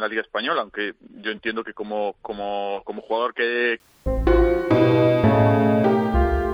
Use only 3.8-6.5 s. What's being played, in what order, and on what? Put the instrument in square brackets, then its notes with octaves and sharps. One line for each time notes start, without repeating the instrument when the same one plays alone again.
[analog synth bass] A1 [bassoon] C4
[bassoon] F3 [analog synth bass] F4 [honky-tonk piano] F#4
[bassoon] G2 [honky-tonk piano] B2 [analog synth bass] E4
[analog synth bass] A2 [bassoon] C#3 [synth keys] A3
[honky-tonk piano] G4 [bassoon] A#4
[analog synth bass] C#2 [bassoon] F4